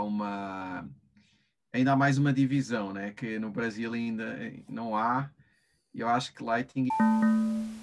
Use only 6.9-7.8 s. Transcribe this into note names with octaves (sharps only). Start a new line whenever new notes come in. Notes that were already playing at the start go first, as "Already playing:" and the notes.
Already playing: A5
A3
A3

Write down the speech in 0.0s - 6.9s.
uma ainda há mais uma divisão, né? Que no Brasil ainda não há eu acho que Lightning